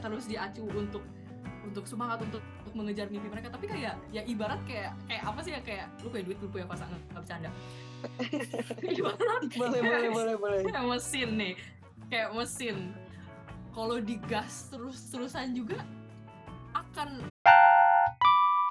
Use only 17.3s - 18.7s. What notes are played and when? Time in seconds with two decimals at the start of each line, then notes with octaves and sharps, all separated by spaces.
17.46 F5 G5 A5 A#5 F#6
18.21 B5 D6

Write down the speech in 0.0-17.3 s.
terus diacu untuk untuk semangat untuk, untuk mengejar mimpi mereka. Tapi kayak ya ibarat kayak kayak apa sih ya? Kayak lu punya duit lu punya pasangan nggak bercanda. Ibarat boleh boleh boleh boleh. kayak mesin nih. Kayak mesin. Kalau digas terus-terusan juga akan